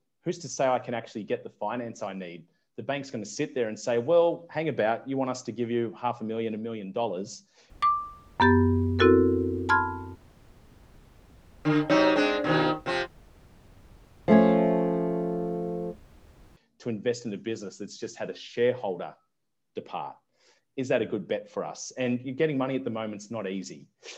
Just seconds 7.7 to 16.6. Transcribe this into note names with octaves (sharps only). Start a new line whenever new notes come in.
D6
F#2 B3 G4 A6
C4 E4 F#4 A4 A#4
A5 B5 C6 F6 G#6
D3
C3 F#3 D#4
G#3 C4 D4
B2 D#3 F3
C3 F3 C4
F3 A3 C#4 C#5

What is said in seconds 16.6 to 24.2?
to invest in a business that's just had a shareholder depart is that a good bet for us? And you're getting money at the moment is not easy.